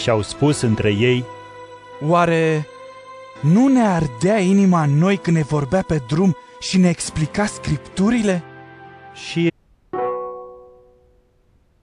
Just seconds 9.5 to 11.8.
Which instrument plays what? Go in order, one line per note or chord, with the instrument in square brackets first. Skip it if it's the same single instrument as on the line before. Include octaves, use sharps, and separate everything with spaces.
[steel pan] F#4 B4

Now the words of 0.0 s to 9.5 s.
și-au spus între ei, Oare nu ne ardea inima în noi când ne vorbea pe drum și ne explica scripturile? Și